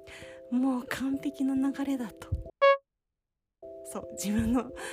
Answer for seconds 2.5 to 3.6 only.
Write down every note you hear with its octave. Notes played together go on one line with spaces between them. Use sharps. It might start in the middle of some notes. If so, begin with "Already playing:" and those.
C#5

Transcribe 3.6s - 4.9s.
そう自分の